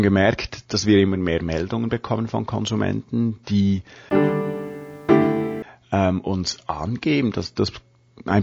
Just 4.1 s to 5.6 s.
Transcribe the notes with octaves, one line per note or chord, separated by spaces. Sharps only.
D3 G3 D4
D3 A3 E4 G4